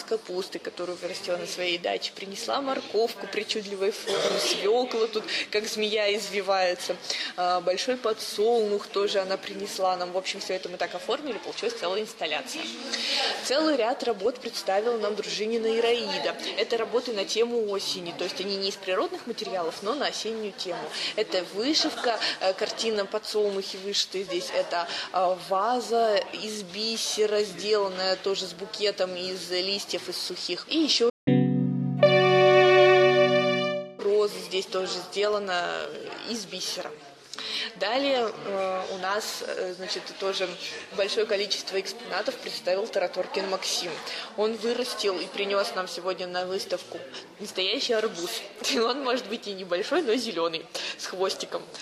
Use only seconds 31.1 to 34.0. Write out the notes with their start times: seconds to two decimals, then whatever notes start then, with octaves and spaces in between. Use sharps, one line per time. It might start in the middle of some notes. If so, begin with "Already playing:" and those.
31.27 C#3 F#3 B3
32.03 F#4 D5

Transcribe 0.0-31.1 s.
капусты, которую вырастила на своей даче, принесла морковку причудливой формы, свекла тут, как змея извивается, а, большой подсолнух тоже она принесла нам. В общем, все это мы так оформили, получилась целая инсталляция. Целый ряд работ представила нам дружинина Ираида. Это работы на тему осени, то есть они не из природных материалов, но на осеннюю тему. Это вышивка, э, картина подсолнухи вышиты здесь, это а, ваза из бисера, сделанная тоже с букетом из листьев из сухих. И еще